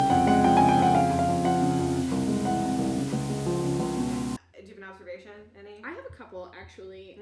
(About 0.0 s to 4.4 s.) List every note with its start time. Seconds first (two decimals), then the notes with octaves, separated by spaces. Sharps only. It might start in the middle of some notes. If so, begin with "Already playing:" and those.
Already playing: C2 C#3 G5
0.10 F2 F#5
0.27 G#3 F#5
0.44 F3 G5
0.57 C#3 G#5
0.69 G5
0.77 F2 F#5
0.94 C#3 F5
1.11 F2
1.19 F5
1.28 F2
1.44 F3 F#5
1.62 C#3
1.79 F2
1.95 C3
2.12 C2
2.28 G#3
2.45 E3 F#5
2.63 C3
2.78 C2
2.96 C#3
3.13 C#2
3.30 G#3
3.46 F3
3.64 C#3
3.80 C#2
3.97 B2